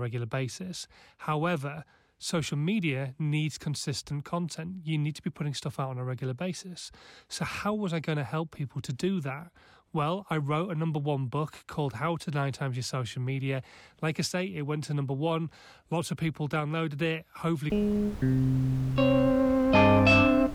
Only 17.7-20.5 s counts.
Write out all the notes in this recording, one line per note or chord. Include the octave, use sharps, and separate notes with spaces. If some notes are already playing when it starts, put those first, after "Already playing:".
G#3
C3
C4 C#5
G2 G#4 D#5 A5 D6
D4 E5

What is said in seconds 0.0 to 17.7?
regular basis. However, social media needs consistent content. You need to be putting stuff out on a regular basis. So, how was I going to help people to do that? Well, I wrote a number one book called How to Nine Times Your Social Media. Like I say, it went to number one. Lots of people downloaded it, hopefully